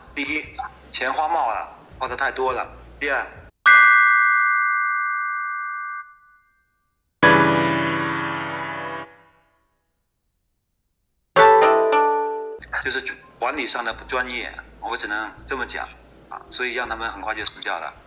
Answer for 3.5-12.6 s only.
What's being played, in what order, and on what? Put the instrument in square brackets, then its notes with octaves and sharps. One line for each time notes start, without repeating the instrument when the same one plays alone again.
[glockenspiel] D6 F#6 G6 B6 C7
[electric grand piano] G2 C#3 E3 B4 D5 G#6
[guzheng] G4 A4 B4 [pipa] C#5 A5
[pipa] C4 D4 E4 [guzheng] D#5
[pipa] D4